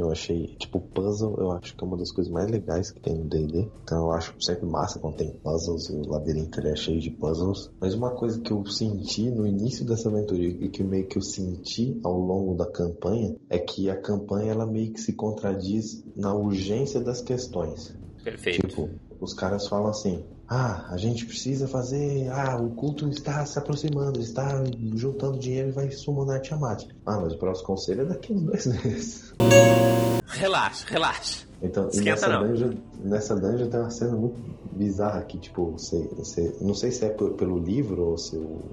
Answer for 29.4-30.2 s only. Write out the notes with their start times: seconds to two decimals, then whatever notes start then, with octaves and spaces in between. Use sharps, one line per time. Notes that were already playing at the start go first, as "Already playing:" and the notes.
Already playing: C2 A#2 F#3
29.51 C#5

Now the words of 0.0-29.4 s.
Eu achei, tipo, puzzle, eu acho que é uma das coisas mais legais que tem no DD. Então eu acho sempre massa quando tem puzzles e o labirinto ele é cheio de puzzles. Mas uma coisa que eu senti no início dessa aventura e que meio que eu senti ao longo da campanha é que a campanha ela meio que se contradiz na urgência das questões. Perfeito. Tipo, os caras falam assim: ah, a gente precisa fazer. Ah, o culto está se aproximando, está juntando dinheiro e vai summonar Tiamat. Ah, mas o próximo conselho é daqui uns dois meses.